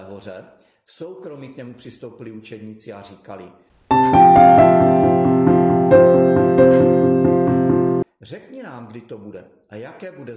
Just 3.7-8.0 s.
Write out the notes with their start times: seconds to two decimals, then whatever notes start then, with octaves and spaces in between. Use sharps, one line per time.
3.91 C3 A5
4.13 F3 G5
4.35 C3 F5
4.57 F3 E5
4.80 C3
5.03 F3
5.25 C3
5.47 F3
5.69 C3
5.91 F3 C5
6.14 C3
6.36 F3
6.58 C3 C5
6.80 F3
7.03 C3
7.24 F3
7.47 C3
7.69 F3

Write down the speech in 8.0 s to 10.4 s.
řekni nám, kdy to bude a jaké bude